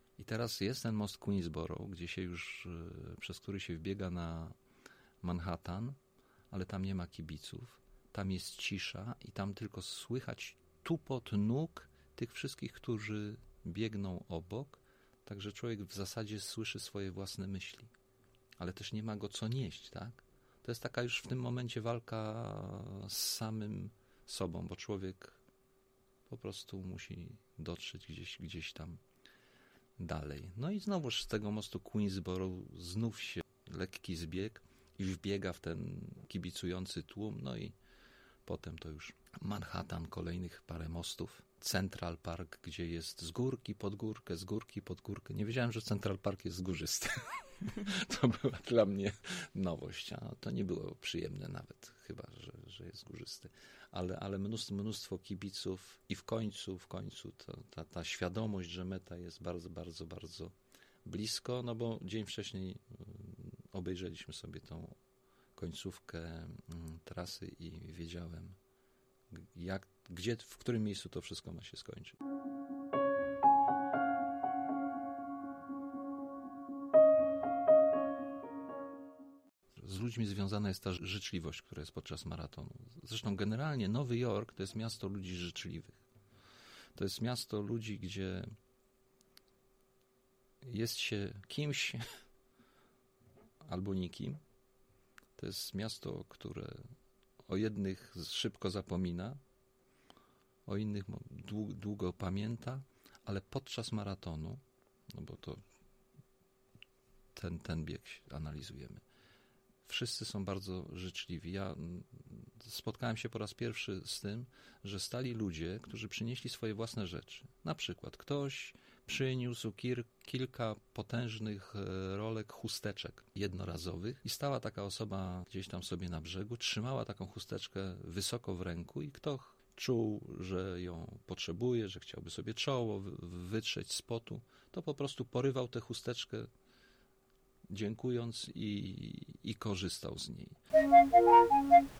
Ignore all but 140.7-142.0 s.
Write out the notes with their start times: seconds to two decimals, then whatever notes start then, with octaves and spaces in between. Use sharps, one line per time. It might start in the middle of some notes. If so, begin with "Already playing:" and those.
140.71 C#4 D#5
140.91 F5
141.11 F4 A#4 F5
141.25 G#5
141.30 A#5
141.49 C#4 G#5
141.69 F5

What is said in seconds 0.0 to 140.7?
I teraz jest ten most Queensboro, gdzie się już, e, przez który się wbiega na Manhattan, ale tam nie ma kibiców. Tam jest cisza i tam tylko słychać tupot nóg tych wszystkich, którzy biegną obok. Także człowiek w zasadzie słyszy swoje własne myśli, ale też nie ma go co nieść, tak? To jest taka już w tym momencie walka z samym sobą, bo człowiek po prostu musi dotrzeć gdzieś, gdzieś tam dalej. No i znowuż z tego mostu Queensboro znów się lekki zbieg i wbiega w ten kibicujący tłum, no i potem to już Manhattan, kolejnych parę mostów. Central Park, gdzie jest z górki pod górkę, z górki pod górkę. Nie wiedziałem, że Central Park jest górzysty. to była dla mnie nowość, a to nie było przyjemne nawet, chyba, że, że jest górzysty. Ale, ale mnóstwo, mnóstwo kibiców i w końcu, w końcu to, ta, ta świadomość, że meta jest bardzo, bardzo, bardzo blisko, no bo dzień wcześniej mm, obejrzeliśmy sobie tą końcówkę mm, trasy i wiedziałem, jak, gdzie, w którym miejscu to wszystko ma się skończyć. Z ludźmi związana jest ta życzliwość, która jest podczas maratonu. Zresztą generalnie Nowy Jork to jest miasto ludzi życzliwych. To jest miasto ludzi, gdzie jest się kimś albo nikim. To jest miasto, które o jednych szybko zapomina, o innych długo pamięta, ale podczas maratonu, no bo to ten, ten bieg analizujemy, wszyscy są bardzo życzliwi. Ja spotkałem się po raz pierwszy z tym, że stali ludzie, którzy przynieśli swoje własne rzeczy. Na przykład ktoś przyniósł kilka potężnych e, rolek chusteczek jednorazowych i stała taka osoba gdzieś tam sobie na brzegu, trzymała taką chusteczkę wysoko w ręku i kto czuł, że ją potrzebuje, że chciałby sobie czoło wytrzeć z potu, to po prostu porywał tę chusteczkę dziękując i, i korzystał z niej.